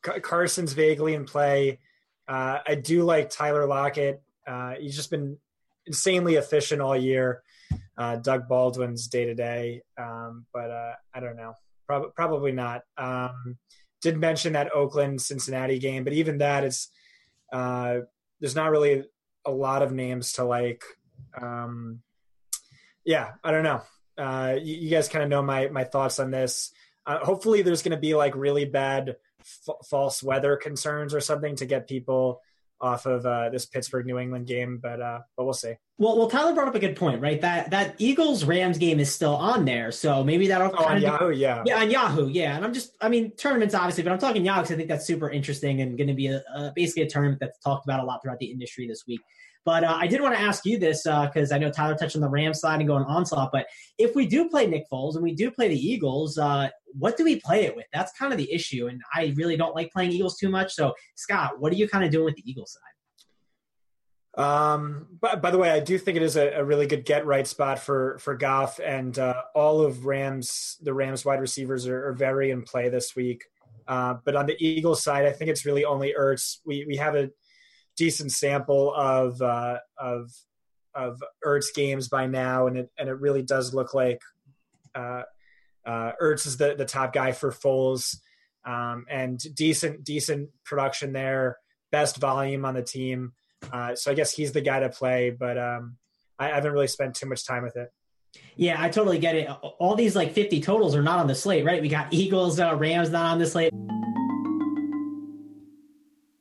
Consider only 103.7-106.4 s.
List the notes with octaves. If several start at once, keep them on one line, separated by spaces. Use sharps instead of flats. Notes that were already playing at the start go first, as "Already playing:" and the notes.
Already playing: A2 G3
A3
A#3
C4
D4
D#4
D4
D4
D4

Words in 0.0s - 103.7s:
Carson's vaguely in play. Uh, I do like Tyler Lockett. Uh, he's just been insanely efficient all year. Uh, Doug Baldwin's day to day, but uh, I don't know. Pro- probably not. Um, did mention that Oakland Cincinnati game, but even that is uh, there's not really a lot of names to like. Um, yeah, I don't know uh, you, you, guys kind of know my my thoughts on this. Uh, hopefully, there's going to be like really bad f- false weather concerns or something to get people off of uh, this Pittsburgh New England game, but uh, but we'll see. Well, well, Tyler brought up a good point, right? That that Eagles Rams game is still on there, so maybe that'll oh, on Yahoo, yeah, yeah, on Yahoo, yeah. And I'm just, I mean, tournaments obviously, but I'm talking Yahoo because I think that's super interesting and going to be a, a, basically a tournament that's talked about a lot throughout the industry this week. But uh, I did want to ask you this because uh, I know Tyler touched on the Rams side and going onslaught. But if we do play Nick Foles and we do play the Eagles, uh, what do we play it with? That's kind of the issue. And I really don't like playing Eagles too much. So, Scott, what are you kind of doing with the Eagles side? Um, but by the way, I do think it is a, a really good get right spot for for Goff, and uh, all of Rams the Rams wide receivers are, are very in play this week. Uh, but on the Eagles side, I think it's really only Ertz. We we have a decent sample of uh, of of Ertz games by now, and it and it really does look like uh, uh, Ertz is the the top guy for Foles, um, and decent decent production there, best volume on the team. Uh, so I guess he's the guy to play, but um, I haven't really spent too much time with it. Yeah, I totally get it. All these like 50 totals are not on the slate, right? We got Eagles, uh, Rams not on the slate.